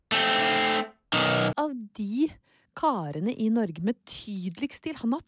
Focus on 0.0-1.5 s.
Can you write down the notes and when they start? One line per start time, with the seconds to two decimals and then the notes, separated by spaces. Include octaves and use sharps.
0.12 A3 C4
1.13 B1 D#3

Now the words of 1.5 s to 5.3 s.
av de karene i Norge med tydeligst stil. Han har